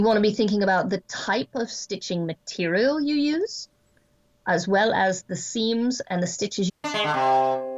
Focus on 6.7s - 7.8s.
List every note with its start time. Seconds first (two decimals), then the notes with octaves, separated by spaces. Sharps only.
6.84 D4
6.94 G#3
7.04 D3
7.14 C3